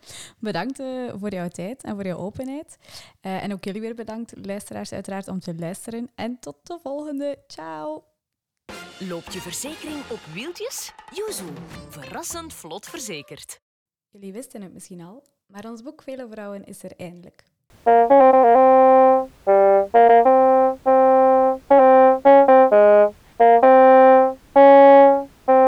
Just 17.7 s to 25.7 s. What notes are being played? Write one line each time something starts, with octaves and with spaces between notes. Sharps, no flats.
A#3
C#4
C4
C4
A#3
C4
G3
A#3
A#3
C4
C4
C#4
C4
C#4
C4
G#3
A#3
C4
C#4
C4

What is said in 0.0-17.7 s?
bedankt eh, voor jouw tijd en voor jouw openheid. Eh, en ook jullie weer bedankt, luisteraars, uiteraard, om te luisteren. En tot de volgende. Ciao! Loopt je verzekering op wieltjes? Yuzu, verrassend vlot verzekerd. Jullie wisten het misschien al, maar ons boek Vele Vrouwen is er eindelijk.